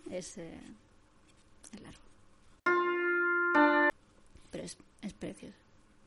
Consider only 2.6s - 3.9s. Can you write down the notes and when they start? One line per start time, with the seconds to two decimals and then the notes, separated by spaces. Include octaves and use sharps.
2.66 F4
3.54 D4